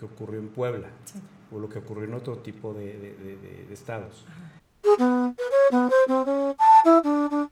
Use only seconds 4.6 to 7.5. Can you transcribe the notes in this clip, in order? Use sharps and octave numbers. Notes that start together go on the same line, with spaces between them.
G#4
B3
B4
C#5
B3
C5
C4
C#4
A5
E4
D4
D4